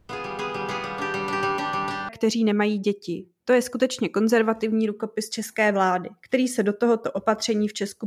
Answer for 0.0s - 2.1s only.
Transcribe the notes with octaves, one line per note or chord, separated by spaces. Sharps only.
B3 F4 G#4
G3
B3 F4 G#4
G3
B3 F4 G#4
G3
D4 G4
G3
D4 G4
G3
D4 G4
G3
D4 G4